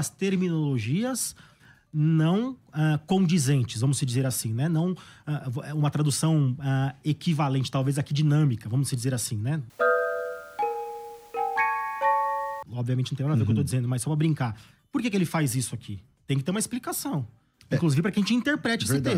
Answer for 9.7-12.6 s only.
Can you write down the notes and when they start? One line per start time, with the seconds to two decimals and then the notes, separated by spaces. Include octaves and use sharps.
9.79 B4 D5 E5 D#6 F6 G6
10.59 A#4 G#5
11.34 A#4 G5 G#5
11.56 A5 C#6 G#6 A#6 C#7 D#7
12.01 C#5 A5 C#6 A#6